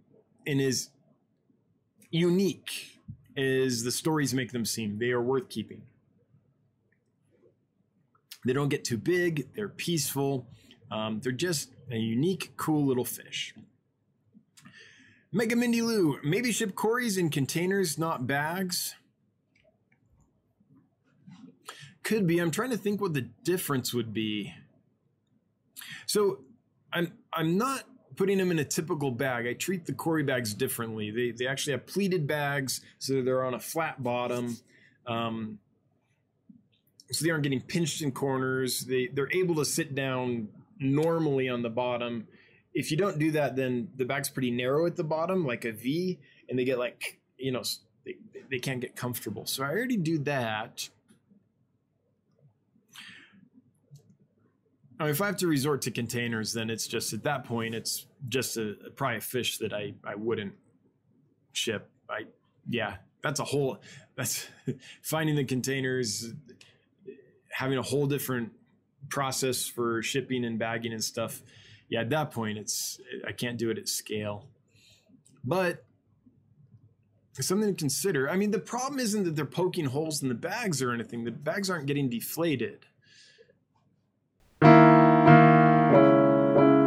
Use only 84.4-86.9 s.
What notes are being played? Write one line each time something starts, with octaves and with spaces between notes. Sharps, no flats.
D#3 A#3 E4
D#3 A#3 E4
C#3 G#3 C#4 E4
C#3 G#3 C#4 E4